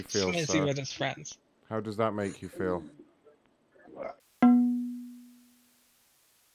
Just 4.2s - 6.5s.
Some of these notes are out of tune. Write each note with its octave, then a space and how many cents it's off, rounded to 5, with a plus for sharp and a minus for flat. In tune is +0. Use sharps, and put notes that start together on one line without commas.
B3 -20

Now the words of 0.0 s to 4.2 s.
feel, Smizzy sir? with his friends. How does that make you feel? Well,